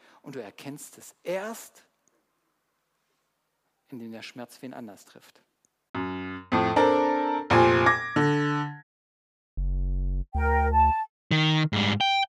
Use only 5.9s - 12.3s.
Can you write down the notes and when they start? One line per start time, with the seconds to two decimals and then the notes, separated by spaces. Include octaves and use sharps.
5.95 F#2
6.52 F2 A2
6.76 C4 D4 A4 A#4
7.50 F1 A#2 C5 G#5
7.86 D6 G#6 A#6
8.16 D3
9.57 F#1
10.35 D2 A#4 G5
10.72 A5
11.31 D#3
11.73 G#2 G3
12.01 G5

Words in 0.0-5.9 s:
Und du erkennst es erst, indem der Schmerz wen anders trifft.